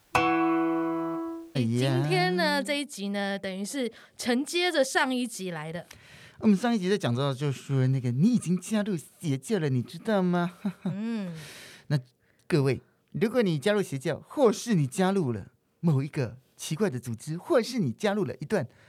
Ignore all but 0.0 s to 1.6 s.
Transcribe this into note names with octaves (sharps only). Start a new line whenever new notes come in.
E3 E4 F#5 C#6 E7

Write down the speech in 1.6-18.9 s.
今天呢，这一集呢，等于是承接着上一集来的。我们上一集在讲到，就是那个你已经加入邪教了，你知道吗？嗯，那各位，如果你加入邪教，或是你加入了某一个奇怪的组织，或是你加入了一段